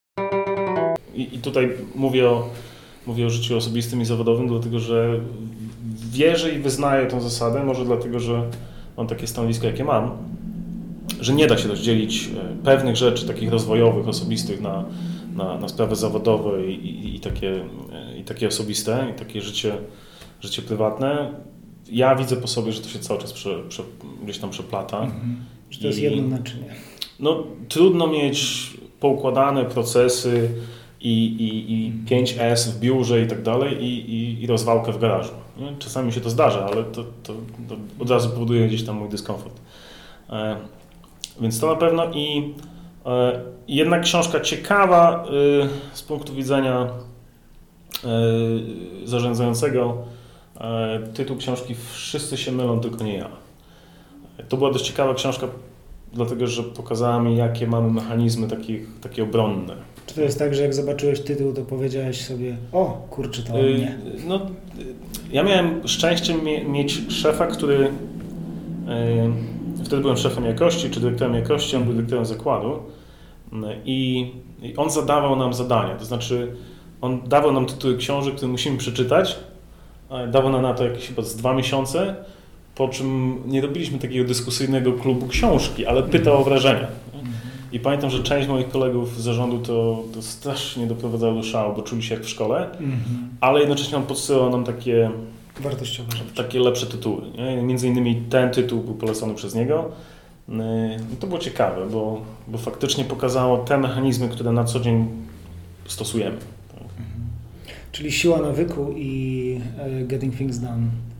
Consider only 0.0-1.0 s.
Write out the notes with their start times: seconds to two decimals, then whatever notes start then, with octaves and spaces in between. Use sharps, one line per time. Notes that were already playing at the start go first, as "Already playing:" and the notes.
0.18 G3
0.32 G3
0.47 G3
0.57 G3
0.67 F#3
0.76 E3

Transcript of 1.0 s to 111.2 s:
I, I tutaj mówię o, mówię o życiu osobistym i zawodowym, dlatego że wierzę i wyznaję tę zasadę, może dlatego, że mam takie stanowisko, jakie mam, że nie da się rozdzielić e, pewnych rzeczy takich rozwojowych, osobistych na, na, na sprawy zawodowe i, i, i, takie, e, i takie osobiste, i takie życie, życie prywatne. Ja widzę po sobie, że to się cały czas prze, prze, gdzieś tam przeplata. Mhm. Że to jest I- jedno naczynie. No, trudno mieć poukładane procesy i, i, i 5S w biurze i tak dalej i, i, i rozwałkę w garażu. Nie? Czasami się to zdarza, ale to, to, to od razu powoduje gdzieś tam mój dyskomfort. E, więc to na pewno i e, jedna książka ciekawa e, z punktu widzenia e, zarządzającego. E, tytuł książki Wszyscy się mylą, tylko nie ja. To była dość ciekawa książka dlatego że pokazała mi, jakie mamy mechanizmy takich, takie obronne. Czy to jest tak, że jak zobaczyłeś tytuł, to powiedziałeś sobie, o kurczę, to o Y, mnie. No, y, ja miałem szczęście mie- mieć szefa, który y, wtedy byłem szefem jakości, czy dyrektorem jakości, on był dyrektorem zakładu y, i, i on zadawał nam zadania, to znaczy on dawał nam tytuły książek, które musimy przeczytać, dawał nam na to jakieś chyba z dwa miesiące, po czym nie robiliśmy takiego dyskusyjnego klubu książki, ale pytał o wrażenia. I pamiętam, że część moich kolegów z zarządu to, to strasznie doprowadzało do szału, bo czuli się jak w szkole, ale jednocześnie on podsyłał nam takie, Wartościowe rzeczy. takie lepsze tytuły. Nie? Między innymi ten tytuł był polecony przez niego. No to było ciekawe, bo, bo faktycznie pokazało te mechanizmy, które na co dzień stosujemy. Czyli siła nawyku i e, Getting Things Done.